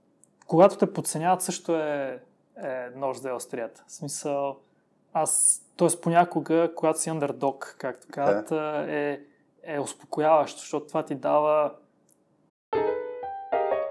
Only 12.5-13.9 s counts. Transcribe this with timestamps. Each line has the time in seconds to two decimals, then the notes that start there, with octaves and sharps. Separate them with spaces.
12.73 D#4 G#4 A4
12.87 B4
13.23 G5
13.52 G4 G#4 A#4 D#5 F5
13.71 C#5 D#5